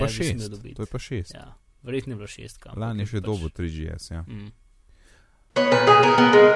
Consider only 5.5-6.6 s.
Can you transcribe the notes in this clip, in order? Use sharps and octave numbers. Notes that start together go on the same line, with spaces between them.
B3 C#5
A#2 B4
A#2 G#4
B3 A#4
B3
G#3